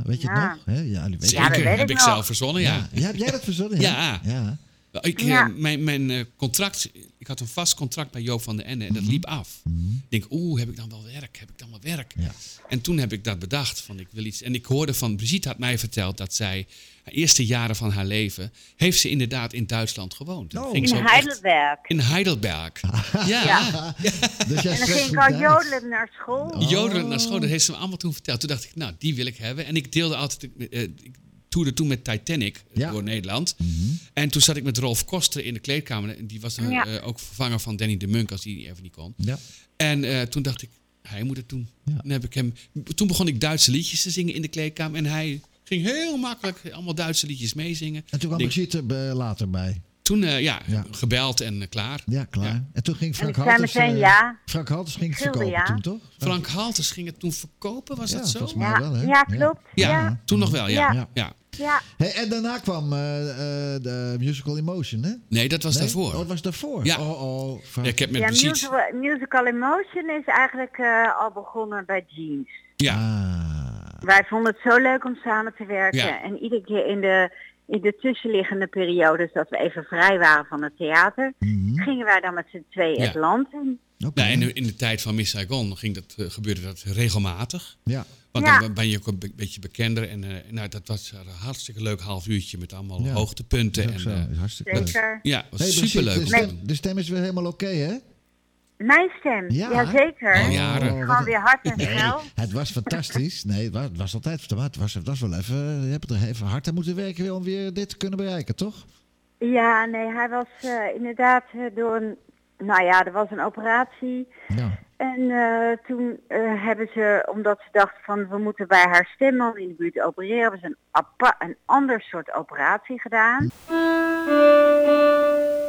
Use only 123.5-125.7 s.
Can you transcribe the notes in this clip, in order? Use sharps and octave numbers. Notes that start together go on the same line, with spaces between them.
E4
D4
D4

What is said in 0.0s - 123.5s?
weet je Ja. het nog? Hè? Ja, die weet Zeker, dat weet heb ik nog. zelf verzonnen, ja. Ja, heb jij dat verzonnen? Ja. ja. Ik, eh, Ja. mijn mijn eh, contract, ik had een vast contract bij Joop van den Ende en dat liep af. Ik denk, oeh, heb ik dan wel werk? Heb ik dan wel werk? Ja. En toen heb ik dat bedacht, van ik wil iets. En ik hoorde van, Brigitte had mij verteld dat zij, haar eerste jaren van haar leven, heeft ze inderdaad in Duitsland gewoond. Oh. In echt- Heidelberg. in Heidelberg. Ja, Ja. Dus jij En dan ging ik al jodelen naar school. Jodelen naar school, dat heeft ze me allemaal toen verteld. Toen dacht ik, nou, die wil ik hebben. En ik deelde altijd, eh, ik toerde toen met Titanic Ja. door Nederland. Mhm. En toen zat ik met Rolf Koster in de kleedkamer. En die was eh, Ja. eh, ook vervanger van Danny de Munk als die even niet kon. Ja. En eh, toen dacht ik, hij moet het doen. Ja. Dan heb ik hem, toen begon ik Duitse liedjes te zingen in de kleedkamer. En hij ging heel makkelijk allemaal Duitse liedjes meezingen. En toen kwam Brigitte bij- later bij. Toen, eh, ja, Ja. gebeld en eh, klaar. Ja, klaar. Ja. En toen ging Frank Halters... eh, ja. Frank Halters ging het verkopen ja. toen, toch? Frank Halters ging het toen verkopen, was Ja, dat zo? volgens mij wel, hè? ja, klopt. Ja, Ja. toen nog wel, ja. Ja. ja. Ja, Hey, en daarna kwam eh, eh, de musical Emotion, hè? Nee, dat was Nee? daarvoor. Oh, het was daarvoor? Ja. Oh, oh. Ik heb met ja musical, musical Emotion is eigenlijk eh, al begonnen bij Jeans. Ja, Ah. Wij vonden het zo leuk om samen te werken. Ja. En iedere keer in de, in de tussenliggende periodes dat we even vrij waren van het theater, Mhm. gingen wij dan met z'n tweeën Ja. het land in. Oké. Nou, en in de tijd van Miss Saigon ging dat, eh, gebeurde dat regelmatig. Ja. Want Ja. dan ben je ook een be- beetje bekender. En eh, nou, dat was een hartstikke leuk half uurtje met allemaal Ja. hoogtepunten. Dat En, eh, Is hartstikke leuk. Zeker. ja, was superleuk. de, stem, doen. de stem is weer helemaal oké, hè? Mijn stem, Ja. ja. zeker. Al jaren. Oh, Gewoon een- weer hard en Nee, snel. het was fantastisch. Nee, het was, het was altijd. Het was, het was wel even. Je hebt er even hard aan moeten werken weer om weer dit te kunnen bereiken, toch? Ja, nee, hij was eh, inderdaad eh, door een... Nou ja, er was een operatie. Ja. En eh, toen eh, hebben ze, omdat ze dachten van we moeten bij haar stemband in de buurt opereren, hebben ze een, apa- een ander soort operatie gedaan.